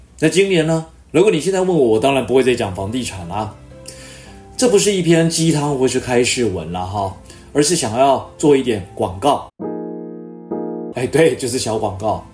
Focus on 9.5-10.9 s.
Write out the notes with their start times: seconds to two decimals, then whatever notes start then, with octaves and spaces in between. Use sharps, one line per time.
9.59 F3 A#3 D#4 G#4
10.51 F3 A#3 D#4 G#4